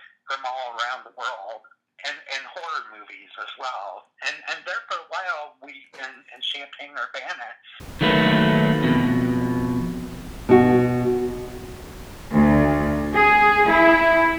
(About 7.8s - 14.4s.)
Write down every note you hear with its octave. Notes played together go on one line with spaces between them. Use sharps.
D#3 F#3 A3 A#3 B4
F2 B2
B2 F#4
D2
G#4
E4